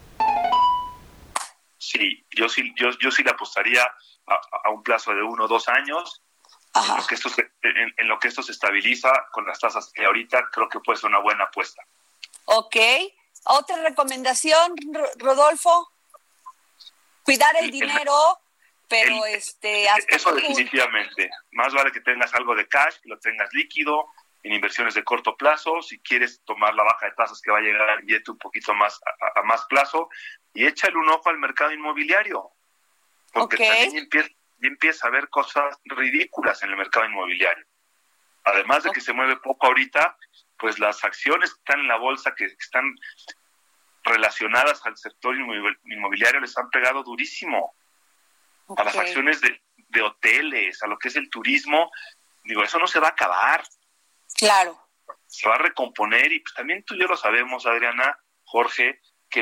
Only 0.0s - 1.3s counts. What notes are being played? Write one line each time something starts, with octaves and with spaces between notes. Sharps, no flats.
A5
G#5
F5
F#5
B5